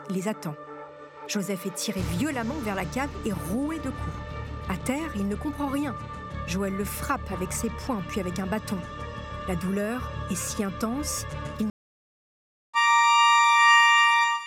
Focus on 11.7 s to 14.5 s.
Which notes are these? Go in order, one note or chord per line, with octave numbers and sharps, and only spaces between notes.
A#5 D6